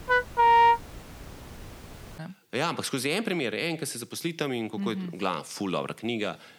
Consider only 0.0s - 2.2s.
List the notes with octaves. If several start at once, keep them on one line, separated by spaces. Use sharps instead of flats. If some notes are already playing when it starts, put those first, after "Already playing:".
B4
A#4